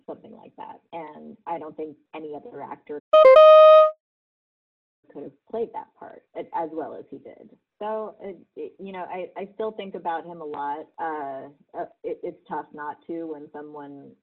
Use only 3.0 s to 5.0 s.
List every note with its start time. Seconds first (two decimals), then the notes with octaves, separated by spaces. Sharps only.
3.13 D#5
3.24 C5
3.36 D#5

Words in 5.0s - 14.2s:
could have played that part as well as he did. So, it, you know, I, I still think about him a lot. Uh, uh, it, it's tough not to when someone